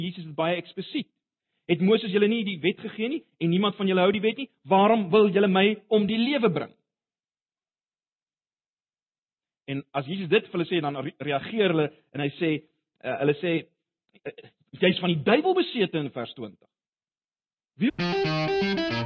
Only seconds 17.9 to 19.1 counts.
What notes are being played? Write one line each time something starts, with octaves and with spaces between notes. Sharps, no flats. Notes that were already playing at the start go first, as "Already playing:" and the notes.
F3
G4
D#3
G4
G3
E4
A#2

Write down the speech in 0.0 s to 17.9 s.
Jesus dit baie eksplisiet. Het Moses julle nie die wet gegee nie en niemand van julle hou die wet nie? Waarom wil julle my om die lewe bring? En as Jesus dit vir hulle sê, dan reageer hulle en hy sê uh, hulle sê uh, jy's van die duiwel besete in vers 20. Wie